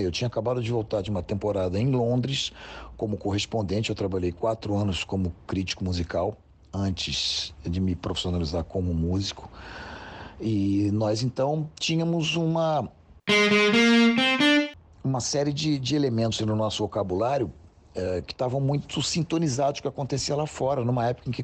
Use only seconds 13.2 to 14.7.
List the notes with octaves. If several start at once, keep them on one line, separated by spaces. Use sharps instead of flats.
G#3
G#3
A#3
C4
D4